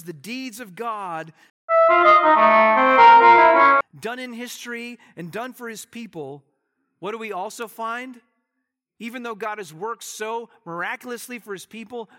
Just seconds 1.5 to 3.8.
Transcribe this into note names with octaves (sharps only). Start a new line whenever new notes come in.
E5
F4
D#5
D#4
A3
C4
A#4
F4
E4
C#4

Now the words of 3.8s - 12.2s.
done in history and done for his people, what do we also find? Even though God has worked so miraculously for his people,